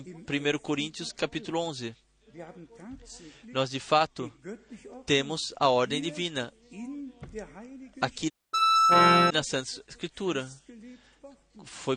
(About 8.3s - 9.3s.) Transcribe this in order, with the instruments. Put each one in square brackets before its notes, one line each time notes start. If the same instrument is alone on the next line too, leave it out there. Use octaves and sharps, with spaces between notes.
[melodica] E6
[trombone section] C2 F3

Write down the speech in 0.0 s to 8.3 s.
1 Coríntios capítulo 11. Nós, de fato, temos a ordem divina aqui